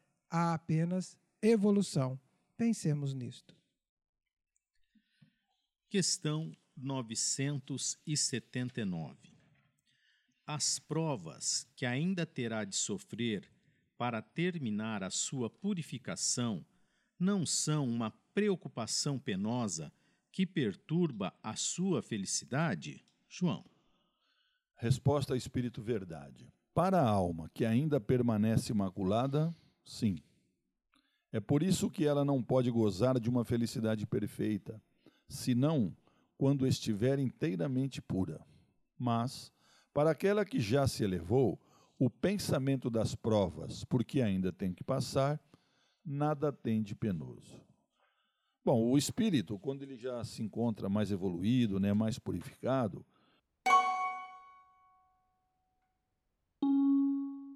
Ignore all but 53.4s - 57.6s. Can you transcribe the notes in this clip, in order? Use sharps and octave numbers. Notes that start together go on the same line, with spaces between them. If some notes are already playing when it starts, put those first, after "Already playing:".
F#5 C#6
C#4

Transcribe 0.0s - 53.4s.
Há apenas evolução. Pensemos nisto. Questão 979. As provas que ainda terá de sofrer para terminar a sua purificação não são uma preocupação penosa que perturba a sua felicidade? João. Resposta Espírito Verdade. Para a alma que ainda permanece imaculada, sim. É por isso que ela não pode gozar de uma felicidade perfeita, senão quando estiver inteiramente pura. Mas, para aquela que já se elevou, o pensamento das provas, porque ainda tem que passar, nada tem de penoso. Bom, o espírito, quando ele já se encontra mais evoluído, né, mais purificado,